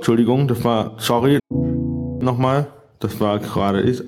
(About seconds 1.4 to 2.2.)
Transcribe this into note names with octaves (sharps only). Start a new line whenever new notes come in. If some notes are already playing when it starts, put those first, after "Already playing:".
E2 C#3 E3